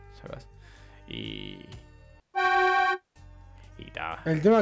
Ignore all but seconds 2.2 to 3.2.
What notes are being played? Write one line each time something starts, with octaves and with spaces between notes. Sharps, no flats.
F#4 G5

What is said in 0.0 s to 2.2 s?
¿Sacás? Y.